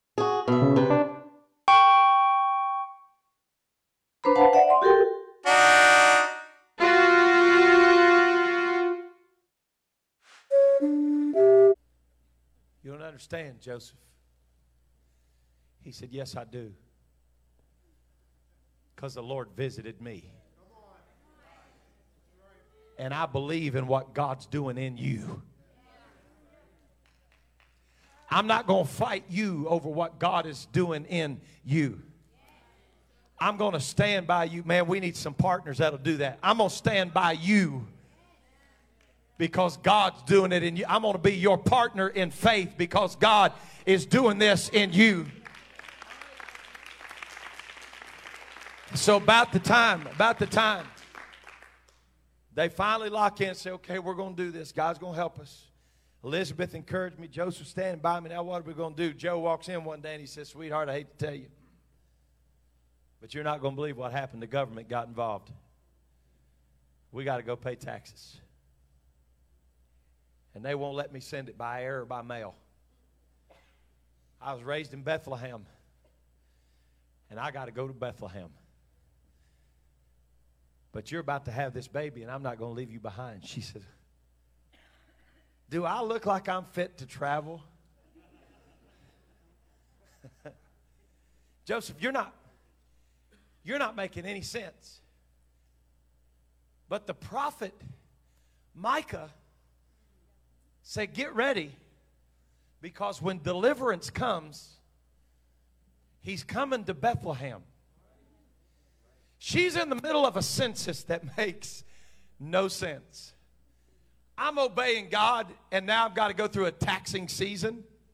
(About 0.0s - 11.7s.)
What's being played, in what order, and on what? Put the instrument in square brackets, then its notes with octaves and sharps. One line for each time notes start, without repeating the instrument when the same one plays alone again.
[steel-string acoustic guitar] F#4 G#4
B2 E5
[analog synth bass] C#3
[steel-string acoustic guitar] C3 B4
[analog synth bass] D4
[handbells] G5 C#6
[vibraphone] D4 B4 C5 A#5 B5
B4 C5 F5 F#5 A5
D5 E5 F#5
C6
F#4 G4 A4 A#4 G5
[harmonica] D4 D#4 F#4
[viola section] F4 F#4
[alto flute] C#5
D4
[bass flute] G4 [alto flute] E5